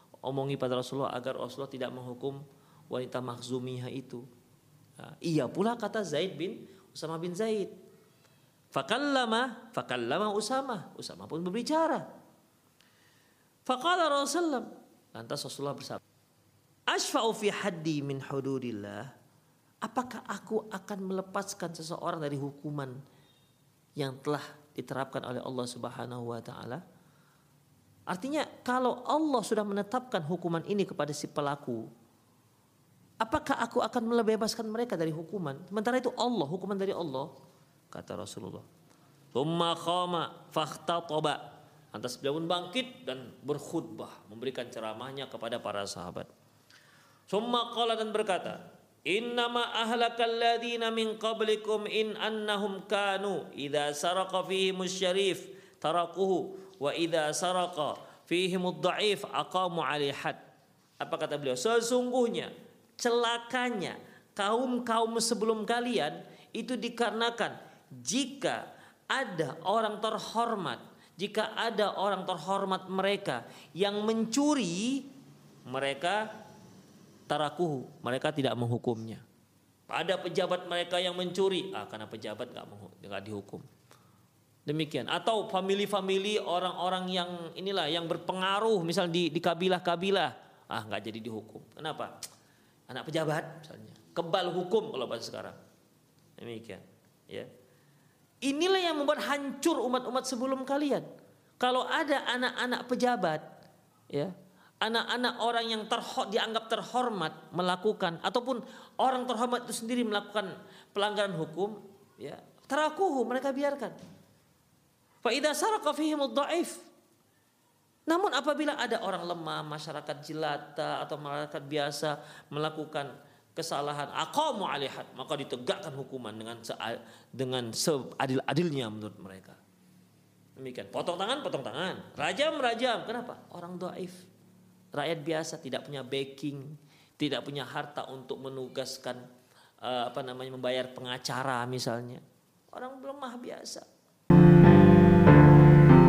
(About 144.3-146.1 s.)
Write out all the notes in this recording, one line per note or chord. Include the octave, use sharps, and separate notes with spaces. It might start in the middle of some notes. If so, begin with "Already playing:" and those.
Already playing: F2 D3 F3
G2 F3
D2 D3 F3
C3 F3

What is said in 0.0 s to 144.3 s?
omongi pada Rasulullah agar Rasulullah tidak menghukum wanita makhzumiyah itu. Nah, iya pula kata Zaid bin Usama bin Zaid. Fakallama, fakallama Usama. Usama pun berbicara. Faqala Rasulullah Lantas Rasulullah bersabda, "Asfa'u fi haddi min hududillah." Apakah aku akan melepaskan seseorang dari hukuman yang telah diterapkan oleh Allah Subhanahu wa taala? Artinya kalau Allah sudah menetapkan hukuman ini kepada si pelaku, apakah aku akan membebaskan mereka dari hukuman? Sementara itu Allah, hukuman dari Allah, kata Rasulullah. Tumma khama fakhtataba. Lantas beliau pun bangkit dan berkhutbah, memberikan ceramahnya kepada para sahabat. Summa qala dan berkata, Innama ahlakal ladina min qablikum in annahum kanu idza saraqa fihim syarif tarakuhu wa idza saraqa fihim dhaif aqamu alaihi had. Apa kata beliau? Sesungguhnya celakanya kaum-kaum sebelum kalian itu dikarenakan jika ada orang terhormat, jika ada orang terhormat mereka yang mencuri, mereka tarakuhu, mereka tidak menghukumnya. Ada pejabat mereka yang mencuri, ah karena pejabat nggak nggak dihukum. Demikian. Atau family-family orang-orang yang inilah yang berpengaruh, misal di di kabilah-kabilah, ah nggak jadi dihukum. Kenapa? anak pejabat misalnya. Kebal hukum kalau bahasa sekarang. Demikian, ya. Inilah yang membuat hancur umat-umat sebelum kalian. Kalau ada anak-anak pejabat, ya, anak-anak orang yang terho, dianggap terhormat melakukan ataupun orang terhormat itu sendiri melakukan pelanggaran hukum, ya, terakuhu mereka biarkan. Fa idza fihim namun apabila ada orang lemah, masyarakat jelata atau masyarakat biasa melakukan kesalahan aqamu alihat maka ditegakkan hukuman dengan dengan seadil-adilnya menurut mereka. Demikian. Potong tangan, potong tangan. Rajam, rajam. Kenapa? Orang doaif. Rakyat biasa tidak punya backing, tidak punya harta untuk menugaskan uh, apa namanya membayar pengacara misalnya. Orang lemah biasa.